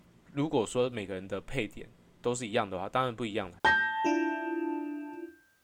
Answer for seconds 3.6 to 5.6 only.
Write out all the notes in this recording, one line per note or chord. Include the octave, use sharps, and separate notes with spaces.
A5 G6 A#6
D4 E4 F4